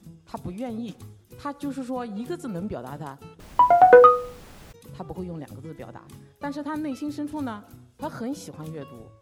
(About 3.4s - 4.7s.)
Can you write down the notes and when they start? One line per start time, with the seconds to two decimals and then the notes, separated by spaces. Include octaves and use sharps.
3.59 B5
3.70 F5
3.82 F#5
3.93 B4
4.04 D#6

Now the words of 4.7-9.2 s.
他不会用两个字表达。但是他内心深处呢，他很喜欢阅读。